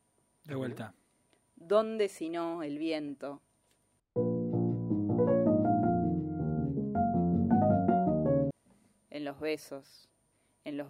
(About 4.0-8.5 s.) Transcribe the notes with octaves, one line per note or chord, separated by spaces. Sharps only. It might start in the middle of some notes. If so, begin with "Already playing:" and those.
A#1 B4
A#2
A#1
A#1
G#2
A#1
B4
A#1 C#5
G#2 D#5
A#1 F5
F2 F5
D#3
F2
D#2
C#3
G#3
F#1 F5
F2
F#1
G#1 F#5
D#5
F#2 F5
F#3 F5
D#2 D#5
C#3 C#5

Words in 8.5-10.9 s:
en los besos, en los